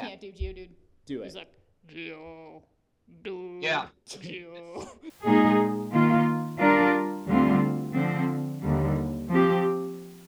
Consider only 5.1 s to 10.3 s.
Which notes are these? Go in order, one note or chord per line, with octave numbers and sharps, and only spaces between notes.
A#2 G#3 D#4 G#4
D#3 A#3 F4
G3 D4 F4 A#4 D5
D2 D3 G3 C4 F4
D3 F3 C4
D#2 D3 G3
F3 C4 G4